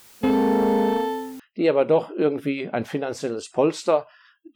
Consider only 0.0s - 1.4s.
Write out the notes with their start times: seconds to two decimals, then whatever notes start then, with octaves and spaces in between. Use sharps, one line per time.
0.24 G#3 A#3 C4 A4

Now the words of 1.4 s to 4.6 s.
die aber doch irgendwie ein finanzielles Polster,